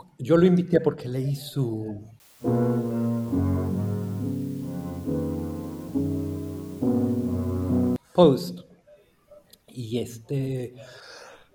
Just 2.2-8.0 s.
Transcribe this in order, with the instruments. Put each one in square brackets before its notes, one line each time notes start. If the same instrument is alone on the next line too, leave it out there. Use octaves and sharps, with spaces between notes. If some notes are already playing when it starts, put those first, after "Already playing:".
[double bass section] B2 [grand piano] A#3 F4 G#4 B4
[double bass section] A#2
[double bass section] F#2 [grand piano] C#3 F#3 A#3 C#4
[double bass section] G#2
[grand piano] C#3 F#3 B3
[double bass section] F2
[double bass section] F2 [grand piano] D#3 A#3 C#4 G#4 B4
[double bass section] F#2 [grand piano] D#3 G#3 C#4
[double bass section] G#2 [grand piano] B2 A#3 C#4 F#4 B4
[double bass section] F#2
[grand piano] B2 F#3 B3 F#4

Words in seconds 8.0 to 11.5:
post y este,